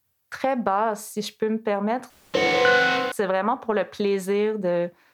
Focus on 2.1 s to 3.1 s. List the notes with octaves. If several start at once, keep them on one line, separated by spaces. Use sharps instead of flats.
C4 C5 F#5
B4
F#6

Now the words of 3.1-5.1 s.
C'est vraiment pour le plaisir de,